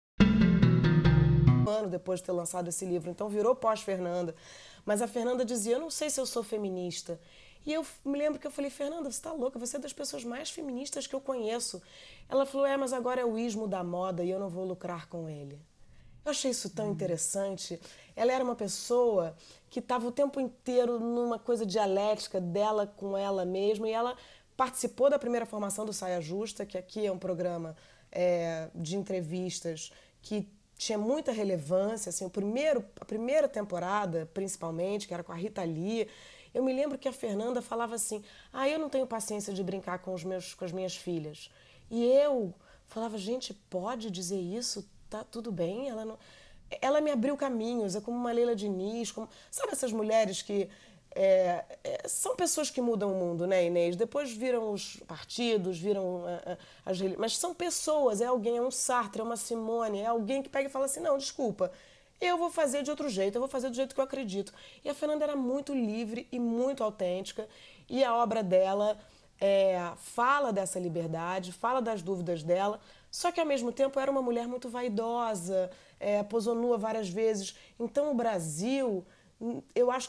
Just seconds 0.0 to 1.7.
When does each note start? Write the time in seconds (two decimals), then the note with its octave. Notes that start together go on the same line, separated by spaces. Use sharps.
0.20 C2 G3 A3
0.41 F3 G3
0.62 B2 E3 F#3
0.84 D#3 F3
1.04 C2 D#3 F3
1.47 B2